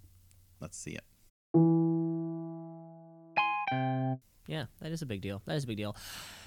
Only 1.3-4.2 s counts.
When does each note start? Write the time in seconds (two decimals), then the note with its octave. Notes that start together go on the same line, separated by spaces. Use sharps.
1.54 E3
3.38 G#5 C6
3.67 C3 G5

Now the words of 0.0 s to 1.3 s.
let's see it.